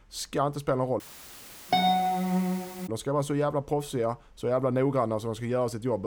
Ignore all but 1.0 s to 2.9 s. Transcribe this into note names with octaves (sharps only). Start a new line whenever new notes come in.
F#3 F#5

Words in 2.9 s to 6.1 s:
De ska vara så jävla proffsiga, så jävla noggranna så de ska göra sitt jobb